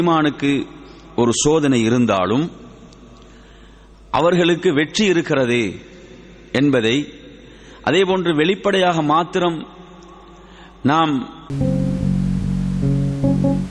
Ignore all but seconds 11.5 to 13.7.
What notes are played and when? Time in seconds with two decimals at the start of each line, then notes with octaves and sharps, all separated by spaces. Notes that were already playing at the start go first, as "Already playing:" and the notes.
Already playing: C#3
11.61 F#1 C4
12.01 F#1
12.42 F#1
12.82 C#3
13.23 F#1 C#4
13.44 C#4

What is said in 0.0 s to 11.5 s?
ஈமானுக்கு ஒரு சோதனை இருந்தாலும் அவர்களுக்கு வெற்றி இருக்கிறது என்பதை அதேபோன்று வெளிப்படையாக மாத்திரம் நாம்